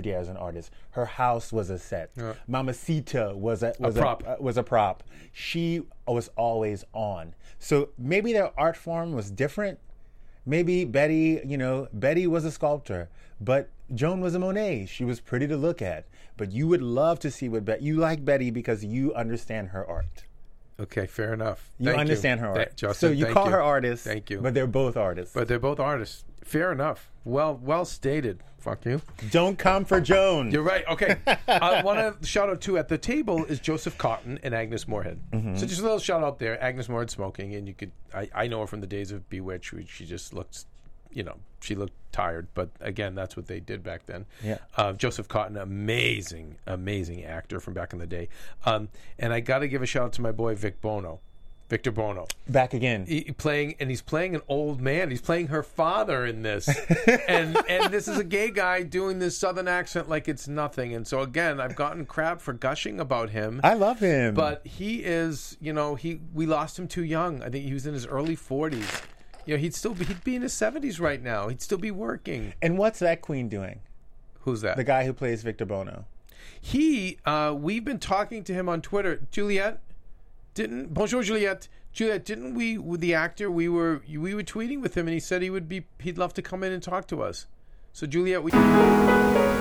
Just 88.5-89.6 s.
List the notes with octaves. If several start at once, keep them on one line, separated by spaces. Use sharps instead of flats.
G#2 E3 G#3 B3 G#4
G#4
F#4 A#4
G#4 B4
A#4 C#5